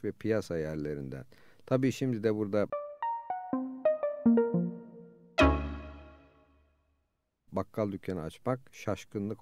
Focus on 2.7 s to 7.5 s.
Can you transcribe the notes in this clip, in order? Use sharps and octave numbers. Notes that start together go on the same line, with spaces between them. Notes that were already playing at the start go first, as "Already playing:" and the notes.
D5
A#5
F#5
C4
D#5
D5
A#3
A#4
F3
D2 C#4 E4 D#5 E5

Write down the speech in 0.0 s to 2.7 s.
ve piyasa yerlerinden. Tabii şimdi de burada